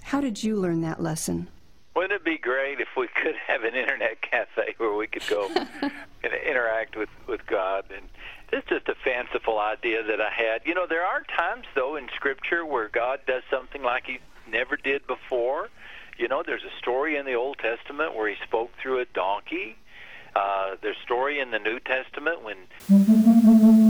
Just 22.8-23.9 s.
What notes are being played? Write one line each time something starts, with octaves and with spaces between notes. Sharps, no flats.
G3
A3
A#3
A3
A3